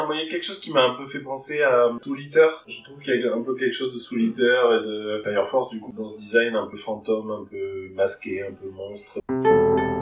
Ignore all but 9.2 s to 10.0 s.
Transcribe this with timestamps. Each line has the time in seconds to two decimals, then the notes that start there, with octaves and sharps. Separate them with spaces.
9.29 C3
9.45 A4
9.50 E1
9.72 C3
9.77 A4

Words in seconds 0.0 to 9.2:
Moi, il y a quelque chose qui m'a un peu fait penser à Soul Eater. Je trouve qu'il y a un peu quelque chose de Soul Eater et de Fire Force, du coup, dans ce design un peu fantôme, un peu masqué, un peu monstre,